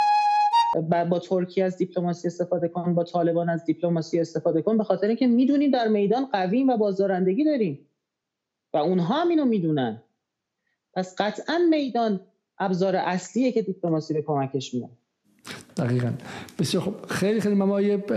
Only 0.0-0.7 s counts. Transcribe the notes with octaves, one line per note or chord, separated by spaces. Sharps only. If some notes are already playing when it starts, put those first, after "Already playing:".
Already playing: G#5
A#5